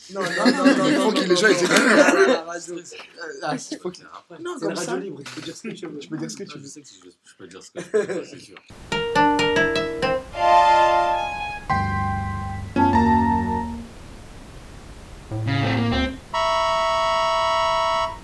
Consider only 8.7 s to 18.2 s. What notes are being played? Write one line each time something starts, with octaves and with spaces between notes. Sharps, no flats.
A#4
D4
A#4
E4
E5
C4
F4 D5 D#5 F5 A5 C6
G#5
D2 G2 G5 C6 B6
F#2 A3 B3 C#4 F4 G#5 A5
D#2 A#3 A5 A#5
A2
C#3
A3 C4
A#3
D2 C4
E5 A#5 B5 C#6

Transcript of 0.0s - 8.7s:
Non, non, non, non. Il faut non, que non, les gens. Ah, il faut faire après. Non, c'est Comme ça. libre, tu peux dire ce que tu veux. Tu peux dire ce que tu Je veux. sais que je, je peux dire ce que je veux, c'est sûr.